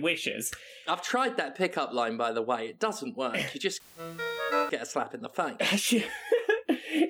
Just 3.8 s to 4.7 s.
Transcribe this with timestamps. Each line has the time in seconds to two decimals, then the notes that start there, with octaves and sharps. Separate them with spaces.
3.98 E3
4.19 A#4
4.38 C#5 D#5
4.52 D4 B4 E5